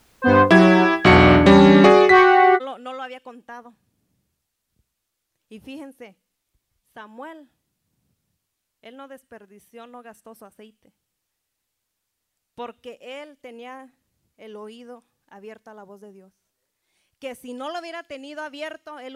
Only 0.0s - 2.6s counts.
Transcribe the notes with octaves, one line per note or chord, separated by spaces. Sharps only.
G2 B3 C5
F#3 E4 G4 G#6
B1 E2 D4 F#4 C#7
G3 C#4
F#4 G#4 D5
F#4 G4 F#5 B6